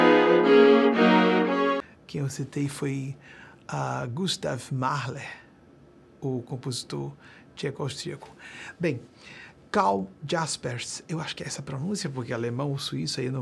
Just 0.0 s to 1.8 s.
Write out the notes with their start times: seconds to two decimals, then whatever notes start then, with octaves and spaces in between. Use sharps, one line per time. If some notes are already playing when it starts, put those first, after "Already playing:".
Already playing: F3 B3 D#4 G#4 B4
0.43 A#3 C#4 G#4
0.95 F#3 A#3 D#4 F#4 A#4
1.45 C#4 G#4 C#5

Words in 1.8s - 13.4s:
quem eu citei foi uh, Gustav Mahler, o compositor tcheco-austríaco. Bem, Karl Jaspers, eu acho que é essa pronúncia, porque alemão ou suíço aí eu não